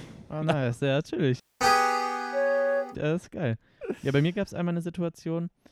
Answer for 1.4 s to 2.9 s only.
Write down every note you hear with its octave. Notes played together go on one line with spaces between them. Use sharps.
B3 G4 G#4
C#5